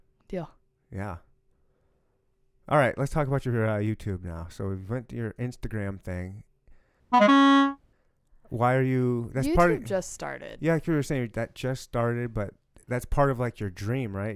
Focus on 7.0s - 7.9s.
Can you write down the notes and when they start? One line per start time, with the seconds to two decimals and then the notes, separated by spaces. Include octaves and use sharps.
7.13 B3
7.21 G#3
7.28 C#4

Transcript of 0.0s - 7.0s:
Deal. Yeah. All right, let's talk about your uh, YouTube now. So we went to your Instagram thing.